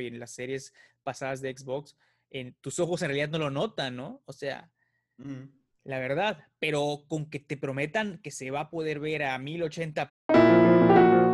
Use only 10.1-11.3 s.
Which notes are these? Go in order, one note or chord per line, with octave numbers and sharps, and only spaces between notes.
D#4
A#2 E4
F3
F3
A#2
G4
A#2 F#4
F3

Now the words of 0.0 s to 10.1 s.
y en las series pasadas de Xbox, en tus ojos en realidad no lo notan, ¿no? O sea, la verdad, pero con que te prometan que se va a poder ver a 1080p,